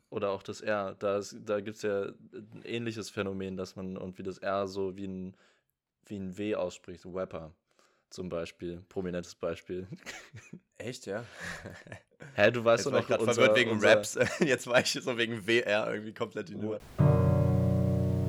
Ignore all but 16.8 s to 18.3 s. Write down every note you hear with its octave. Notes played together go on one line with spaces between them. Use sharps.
F#2 B2 D3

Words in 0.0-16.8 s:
Oder auch das R. Da, ist- da gibt es ja ein ähnliches Phänomen, dass man irgendwie das R so wie ein, wie ein W ausspricht. Rapper zum Beispiel. Prominentes Beispiel. Echt, ja? Hä, du weißt Jetzt doch war ich noch, gerade verwirrt wegen unser, Raps. Jetzt war ich so wegen WR irgendwie komplett die Nummer.